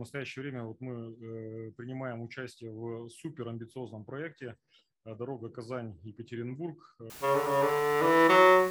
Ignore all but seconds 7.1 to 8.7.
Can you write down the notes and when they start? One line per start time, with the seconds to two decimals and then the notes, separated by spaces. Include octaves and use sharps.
7.22 C#3
7.35 D3
7.46 C#3
7.62 D3
8.02 E3
8.29 F#3